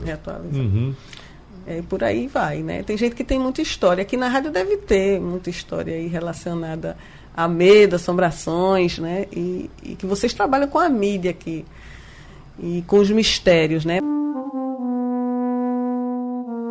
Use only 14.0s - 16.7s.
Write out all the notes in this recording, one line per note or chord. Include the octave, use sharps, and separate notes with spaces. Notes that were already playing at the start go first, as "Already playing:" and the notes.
Already playing: D4
C4
C#4
C4
B3
A#3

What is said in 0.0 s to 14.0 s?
reatualizando. Uhum. É, por aí vai, né? Tem gente que tem muita história. Aqui na rádio deve ter muita história aí relacionada a medo, assombrações, né? E, e que vocês trabalham com a mídia aqui e com os mistérios, né?